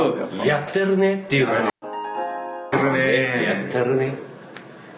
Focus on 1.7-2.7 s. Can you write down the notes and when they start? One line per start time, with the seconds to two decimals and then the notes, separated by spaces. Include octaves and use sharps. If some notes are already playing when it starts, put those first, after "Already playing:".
1.82 G#3 C4 D#4
1.93 A#5
2.04 G#5
2.15 F3 C4 F4 G#5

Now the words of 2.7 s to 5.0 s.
やってるね。やってるね。